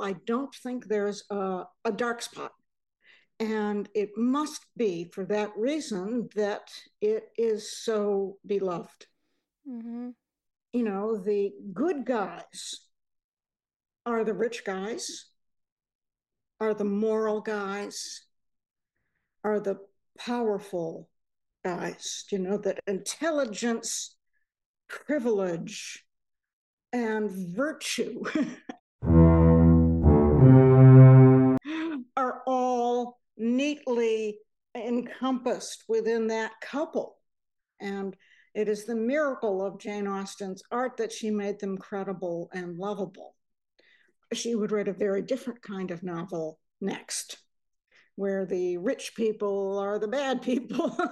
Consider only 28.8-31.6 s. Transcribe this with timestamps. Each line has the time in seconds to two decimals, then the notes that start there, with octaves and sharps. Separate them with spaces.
29.03 E2
30.02 D2
30.39 C3